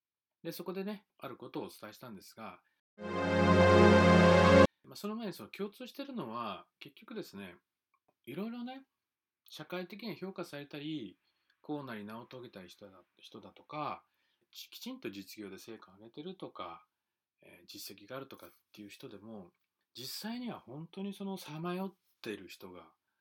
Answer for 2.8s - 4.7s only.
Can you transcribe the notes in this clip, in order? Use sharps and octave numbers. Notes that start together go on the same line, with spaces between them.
F#2 F3 G#3 C5
C#5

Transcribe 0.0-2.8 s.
でそこでねあることをお伝えしたんですが、